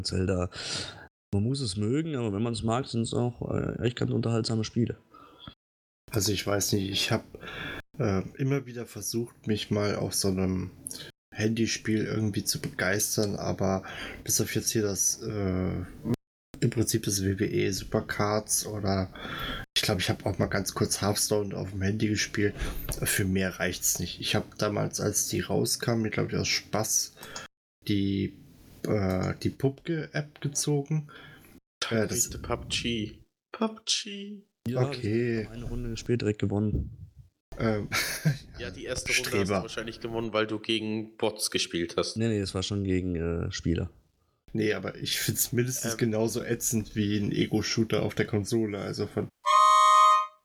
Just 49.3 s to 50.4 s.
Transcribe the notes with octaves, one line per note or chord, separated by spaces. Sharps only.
D#5 C6 C#6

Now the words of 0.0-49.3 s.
Zelda. Man muss es mögen, aber wenn man es mag, sind es auch äh, echt ganz unterhaltsame Spiele. Also ich weiß nicht, ich habe äh, immer wieder versucht, mich mal auf so einem Handyspiel irgendwie zu begeistern, aber bis auf jetzt hier das äh, im Prinzip das WWE Supercards oder ich glaube, ich habe auch mal ganz kurz Hearthstone auf dem Handy gespielt. Für mehr reicht's nicht. Ich habe damals, als die rauskam, mir glaube ich aus Spaß die äh, die Pupke-App gezogen. Äh, das, Echte PUBG. PUBG. Ja, Okay. Eine Runde gespielt, direkt gewonnen. ähm, Ja, die erste Runde hast du wahrscheinlich gewonnen, weil du gegen Bots gespielt hast. Nee, nee, das war schon gegen äh, Spieler. Nee, aber ich finde es mindestens Ähm. genauso ätzend wie ein Ego-Shooter auf der Konsole. Also von